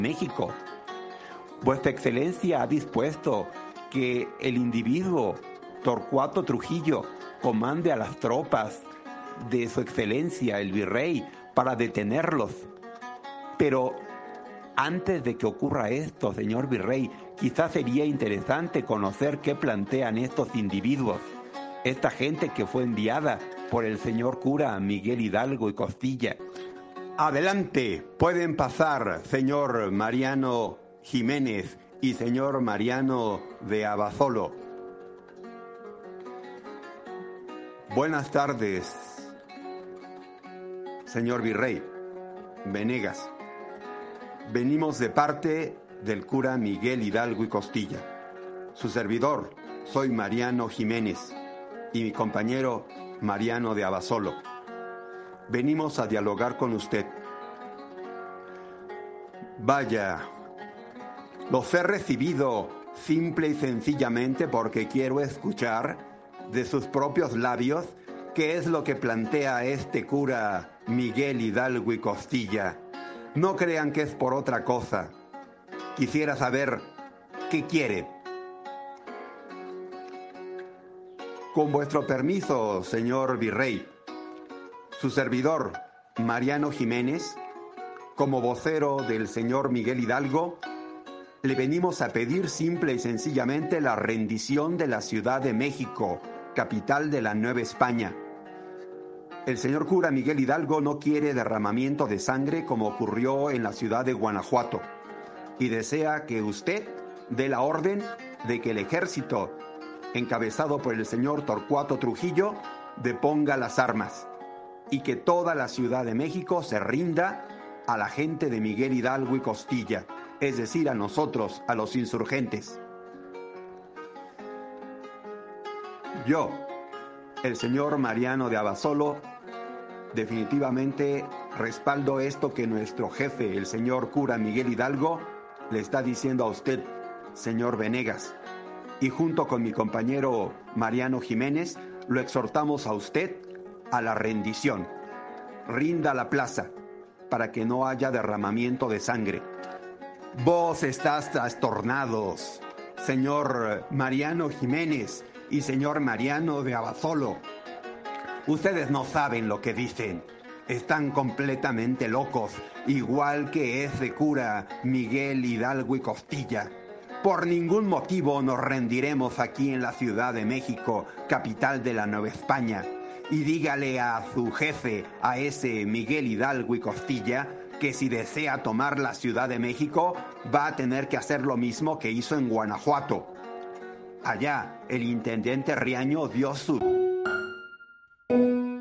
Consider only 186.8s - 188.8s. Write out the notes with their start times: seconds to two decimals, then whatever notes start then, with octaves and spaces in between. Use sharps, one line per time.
186.81 F#4
187.25 F6
188.30 B3